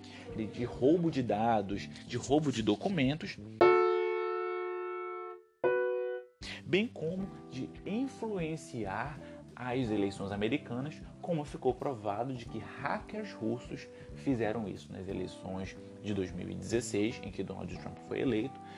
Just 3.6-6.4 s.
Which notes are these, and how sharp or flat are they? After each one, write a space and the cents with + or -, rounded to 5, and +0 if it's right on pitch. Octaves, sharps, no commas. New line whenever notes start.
F#4 -40 A4 +0
F#4 +0 B4 +0